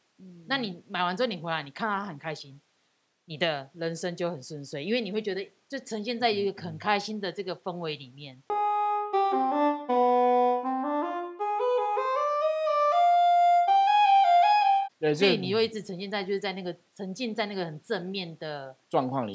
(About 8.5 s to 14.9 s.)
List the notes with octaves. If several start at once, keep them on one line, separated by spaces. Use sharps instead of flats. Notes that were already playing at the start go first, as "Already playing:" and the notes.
Already playing: G#4
G4
C4
D4
B3
C4
D4
F4
G#4
B4
G#4
C5
D5
D#5
D5
F5
G5
G#5
G5
F5
G#5
G5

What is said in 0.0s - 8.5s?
嗯，那你买完之后，你回来，你看到它很开心，你的人生就很顺遂，因为你会觉得就呈现在一个很开心的这个氛围里面。